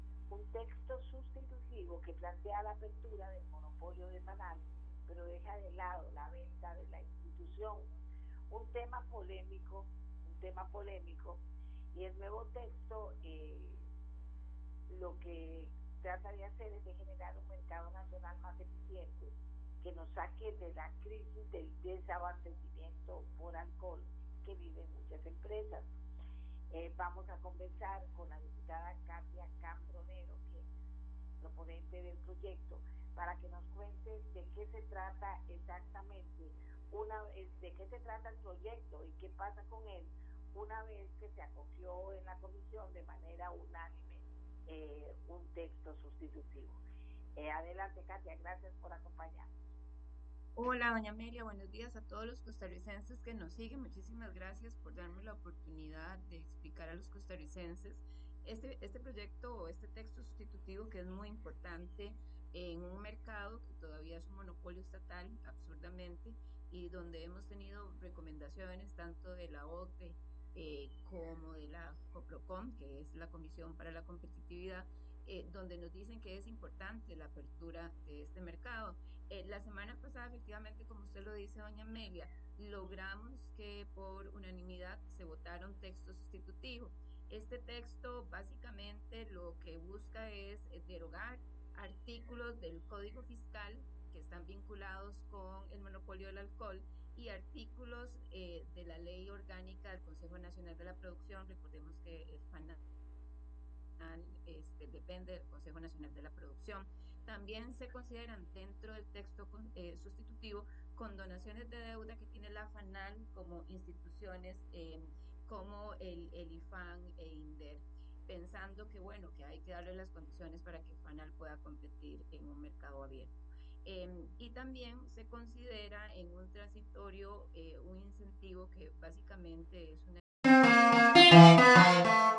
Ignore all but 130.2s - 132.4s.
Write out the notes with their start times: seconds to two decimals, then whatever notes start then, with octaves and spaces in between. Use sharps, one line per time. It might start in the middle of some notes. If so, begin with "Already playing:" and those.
130.44 C4
130.63 A#3
130.92 A#3
131.15 F4
131.31 E3
131.58 B3
131.75 F3
132.05 A3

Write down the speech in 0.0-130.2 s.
un texto sustitutivo que plantea la apertura del monopolio de Panal, pero deja de lado la venta de la institución. Un tema polémico, un tema polémico, y el nuevo texto eh, lo que trata de hacer es de generar un mercado nacional más eficiente que nos saque de la crisis del desabastecimiento por alcohol que viven muchas empresas. Eh, vamos a conversar con la diputada Katia Cambronero, que es proponente del proyecto, para que nos cuente de qué se trata exactamente, una de qué se trata el proyecto y qué pasa con él una vez que se acogió en la comisión de manera unánime eh, un texto sustitutivo. Eh, adelante, Katia, gracias por acompañarnos. Hola, doña Amelia, buenos días a todos los costarricenses que nos siguen. Muchísimas gracias por darme la oportunidad de explicar a los costarricenses este, este proyecto o este texto sustitutivo que es muy importante en un mercado que todavía es un monopolio estatal, absurdamente, y donde hemos tenido recomendaciones tanto de la OCDE eh, como de la COPROCOM, que es la Comisión para la Competitividad, eh, donde nos dicen que es importante la apertura de este mercado. Eh, la semana pasada, efectivamente, como usted lo dice, doña Amelia, logramos que por unanimidad se votara un texto sustitutivo. Este texto básicamente lo que busca es eh, derogar artículos del Código Fiscal que están vinculados con el monopolio del alcohol y artículos eh, de la Ley Orgánica del Consejo Nacional de la Producción. Recordemos que el FANA este, depende del Consejo Nacional de la Producción. También se consideran dentro del texto eh, sustitutivo condonaciones de deuda que tiene la FANAL como instituciones eh, como el, el IFAN e INDER pensando que bueno, que hay que darle las condiciones para que FANAL pueda competir en un mercado abierto. Em, y también se considera en un transitorio eh, un incentivo que básicamente es una